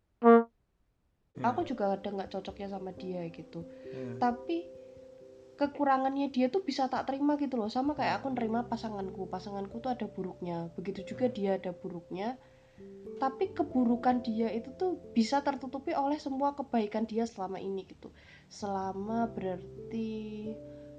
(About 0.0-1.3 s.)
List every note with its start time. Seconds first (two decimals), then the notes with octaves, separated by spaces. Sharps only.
0.24 A#3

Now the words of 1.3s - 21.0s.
Aku juga ada nggak cocoknya sama dia gitu. Hmm. tapi kekurangannya dia tuh bisa tak terima gitu loh. Sama kayak aku nerima pasanganku. Pasanganku tuh ada buruknya. Begitu juga dia ada buruknya. Tapi keburukan dia itu tuh bisa tertutupi oleh semua kebaikan dia selama ini gitu. Selama berarti